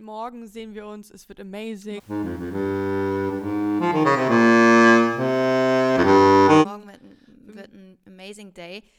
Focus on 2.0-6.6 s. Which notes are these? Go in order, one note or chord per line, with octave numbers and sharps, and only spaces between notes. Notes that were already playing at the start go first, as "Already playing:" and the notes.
G#2
F2
F2
G2
G2
G#2
F3
D#3
C#3
C3
A#2
C3
F2
G2
D#3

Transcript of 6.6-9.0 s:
Morgen wird ein, wird ein amazing day.